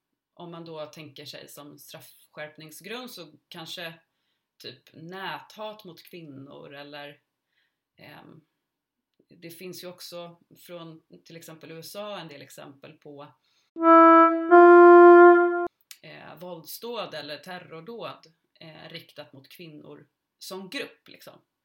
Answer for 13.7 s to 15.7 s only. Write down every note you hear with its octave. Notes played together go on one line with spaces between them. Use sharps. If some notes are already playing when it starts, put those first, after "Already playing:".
E4
F4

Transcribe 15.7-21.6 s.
eh, våldsdåd eller terrordåd eh, riktat mot kvinnor som grupp liksom.